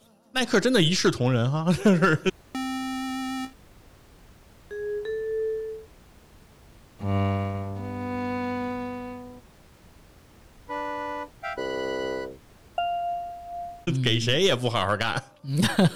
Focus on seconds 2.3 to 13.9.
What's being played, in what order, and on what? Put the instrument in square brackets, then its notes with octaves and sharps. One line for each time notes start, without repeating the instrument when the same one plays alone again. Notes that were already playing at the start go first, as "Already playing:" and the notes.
[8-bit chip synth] C4
[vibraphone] G#4
A4
[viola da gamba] G2
B3
[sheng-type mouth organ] D4 B4
E5 F5 G5
[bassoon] C2 [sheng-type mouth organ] B5 F#6
[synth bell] F5